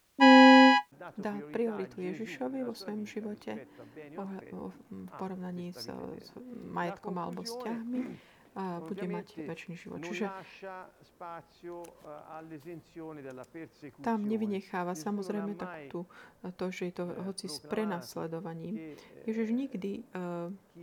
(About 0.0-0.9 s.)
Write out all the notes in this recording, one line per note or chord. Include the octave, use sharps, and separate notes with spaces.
C4 G#5 B5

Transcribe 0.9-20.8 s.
dá prioritu Ježišovi vo svojom živote v porovnaní s, s majetkom alebo vzťahmi, bude mať väčší život. Čiže tam nevynecháva samozrejme tak tu, to, že je to hoci s prenasledovaním. Ježiš nikdy